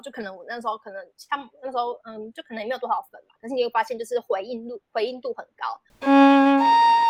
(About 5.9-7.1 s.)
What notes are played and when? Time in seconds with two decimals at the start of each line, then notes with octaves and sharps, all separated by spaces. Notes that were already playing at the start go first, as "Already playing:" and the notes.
6.04 C#4
6.61 A#5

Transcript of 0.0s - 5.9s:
就可能我那时候可能他们那时候，嗯，就可能也没有多少粉嘛。可是你会发现，就是回应度回应度很高。